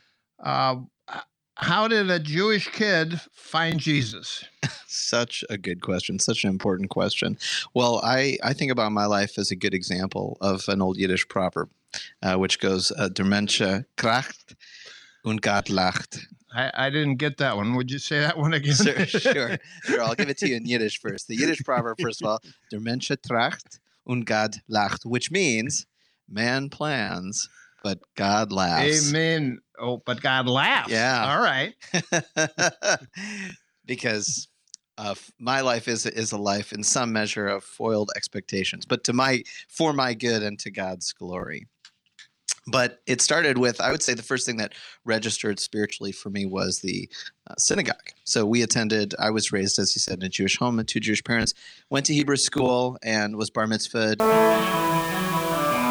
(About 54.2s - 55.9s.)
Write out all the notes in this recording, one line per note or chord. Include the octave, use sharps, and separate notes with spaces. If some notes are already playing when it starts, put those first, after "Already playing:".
Already playing: A3
E3
F#3
E3
E3
F#3
E3
D3
B2